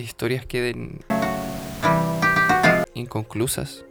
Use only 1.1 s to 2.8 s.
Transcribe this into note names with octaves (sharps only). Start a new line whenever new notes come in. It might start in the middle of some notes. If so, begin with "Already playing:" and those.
Already playing: C#3 F#3 A3
F#4
C3 E3 G3
G4
G4
F#4
C3 F3 G#3 F4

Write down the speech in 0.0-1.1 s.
historias queden